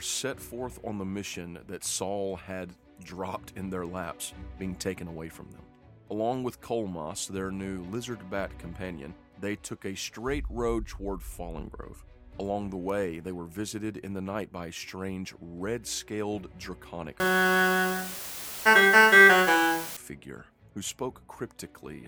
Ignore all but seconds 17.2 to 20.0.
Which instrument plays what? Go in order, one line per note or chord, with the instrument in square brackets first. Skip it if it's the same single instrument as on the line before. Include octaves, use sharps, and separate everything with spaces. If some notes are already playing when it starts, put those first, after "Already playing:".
Already playing: [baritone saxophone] F#3
A3
G3
A3
G3
F#3
E3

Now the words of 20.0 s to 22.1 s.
figure who spoke cryptically